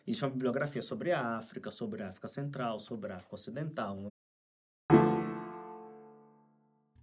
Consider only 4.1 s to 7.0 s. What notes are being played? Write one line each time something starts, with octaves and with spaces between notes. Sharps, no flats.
D3 E3 F3 A3